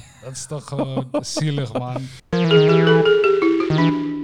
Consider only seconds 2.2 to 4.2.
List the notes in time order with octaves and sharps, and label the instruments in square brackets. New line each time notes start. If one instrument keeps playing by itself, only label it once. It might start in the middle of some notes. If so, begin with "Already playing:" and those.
[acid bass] F3 [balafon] A#4
[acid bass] E3
[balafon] G#4
[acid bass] D#3
[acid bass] E3 [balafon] G4
[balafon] A4
G#4
G4
E4
F#4
[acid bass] D#3
[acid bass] E3 [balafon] D4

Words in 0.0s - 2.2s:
Dat is toch gewoon zielig, man.